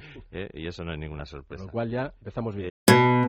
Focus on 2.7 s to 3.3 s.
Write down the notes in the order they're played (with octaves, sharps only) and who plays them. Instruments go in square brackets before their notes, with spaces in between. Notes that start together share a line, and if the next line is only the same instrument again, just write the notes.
[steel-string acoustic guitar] B2